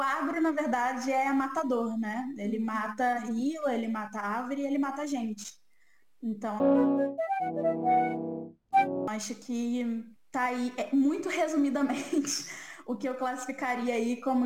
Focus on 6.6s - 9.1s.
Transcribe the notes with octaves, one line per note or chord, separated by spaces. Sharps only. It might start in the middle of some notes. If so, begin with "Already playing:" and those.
Already playing: B2 F#3 C#4
B4
C#5
E5
G5
G2 E3 A#3 F#5
D5
E5
F#5
E2 B2 F#3 C#4 G5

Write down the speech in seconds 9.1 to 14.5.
acho que tá aí, é, muito resumidamente, o que eu classificaria aí como